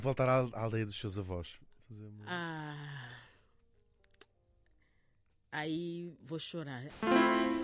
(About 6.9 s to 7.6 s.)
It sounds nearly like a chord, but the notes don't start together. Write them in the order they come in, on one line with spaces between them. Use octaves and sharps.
A3 F4 C4 E4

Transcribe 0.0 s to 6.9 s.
voltar à, à aldeia dos seus avós. Fazer uma- Ah. Aí vou chorar.